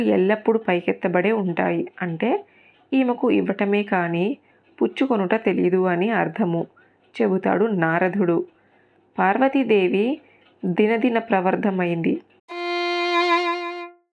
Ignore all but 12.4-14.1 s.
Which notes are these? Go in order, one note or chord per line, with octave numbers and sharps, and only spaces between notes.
F4